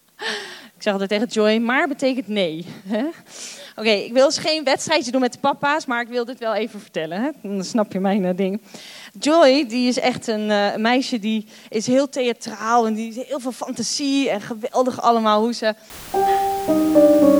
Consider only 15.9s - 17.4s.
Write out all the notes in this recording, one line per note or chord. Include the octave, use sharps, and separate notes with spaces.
G4 G5
D#4 D#5
D4 D5
C#4 C#5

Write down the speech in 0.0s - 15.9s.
zeg altijd tegen Joy, maar betekent nee. Oké, ik wil dus geen wedstrijdje doen met de papa's, maar ik wil dit wel even vertellen. Hè? Dan snap je mijn uh, ding. Joy, die is echt een uh, meisje die is heel theatraal en die heeft heel veel fantasie en geweldig allemaal hoe ze